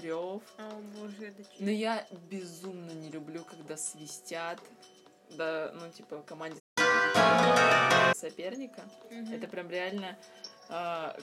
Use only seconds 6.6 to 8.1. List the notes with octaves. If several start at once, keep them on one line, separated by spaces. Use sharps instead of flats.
F4 G4 B4
F3 A3 A#3 C#4 G#5
B3 D#5
C3 F#4 A4 A#4 G5
D5
F3 G#3 A3 F#4 C5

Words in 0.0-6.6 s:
рев. О, боже, это? Но я безумно не люблю, когда свистят, да, ну, типа, команде